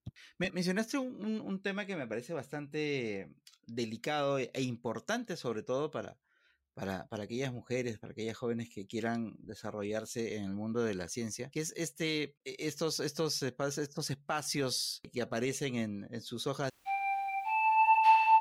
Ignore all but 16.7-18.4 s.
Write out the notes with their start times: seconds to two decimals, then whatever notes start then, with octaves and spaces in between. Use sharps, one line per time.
16.86 G5
17.44 A5
18.03 A5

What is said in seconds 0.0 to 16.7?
mencionaste un, tema que me parece bastante delicado e importante, sobre todo para, para, para, aquellas mujeres, para aquellas jóvenes que quieran desarrollarse en el mundo de la ciencia, que es este, e, estos, estos, estos espacios que aparecen en, en sus hojas